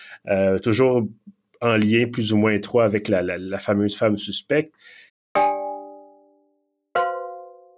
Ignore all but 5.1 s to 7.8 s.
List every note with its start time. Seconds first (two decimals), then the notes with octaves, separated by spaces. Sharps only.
5.35 D4 G4 D5 G5 G#5 D#6
6.95 F#4 B4 C5 F5 C6